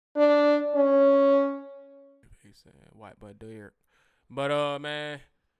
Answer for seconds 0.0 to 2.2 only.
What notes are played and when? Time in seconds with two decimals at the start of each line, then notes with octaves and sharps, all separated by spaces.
0.16 D4
0.76 C#4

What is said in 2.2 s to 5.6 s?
He said white but Derek. But uh man,